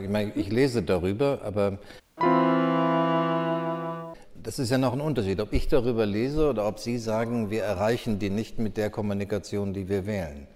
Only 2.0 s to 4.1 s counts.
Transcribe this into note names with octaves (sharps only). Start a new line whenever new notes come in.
E3 C4 F4 B5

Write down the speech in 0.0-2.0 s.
Ich meine, ich lese darüber, aber